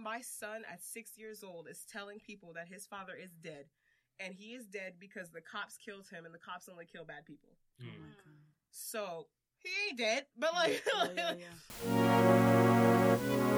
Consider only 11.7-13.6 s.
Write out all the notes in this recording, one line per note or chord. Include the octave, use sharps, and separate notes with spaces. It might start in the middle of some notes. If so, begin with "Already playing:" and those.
A#2 F#3 A#3 C#4 A#4
B2 G#3 C#4 B4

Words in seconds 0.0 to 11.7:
My son at six years old is telling people that his father is dead, and he is dead because the cops killed him, and the cops only kill bad people. Oh Mm. my god. So he ain't dead, but like Yeah, yeah, yeah.